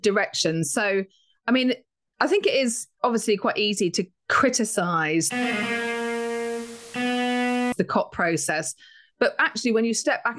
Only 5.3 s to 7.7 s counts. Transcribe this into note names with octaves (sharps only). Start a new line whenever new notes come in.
B3
A#3
G#3
A#3
B3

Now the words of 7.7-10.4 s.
the COP process. But actually, when you step back